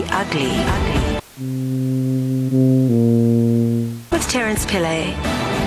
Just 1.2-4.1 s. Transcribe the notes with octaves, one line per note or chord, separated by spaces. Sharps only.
C3
C3
A#2